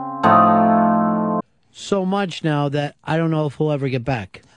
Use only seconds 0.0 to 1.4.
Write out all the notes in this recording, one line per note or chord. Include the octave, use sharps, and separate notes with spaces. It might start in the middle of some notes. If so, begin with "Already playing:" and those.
Already playing: C#3 C4
A2 F3 A3 D#4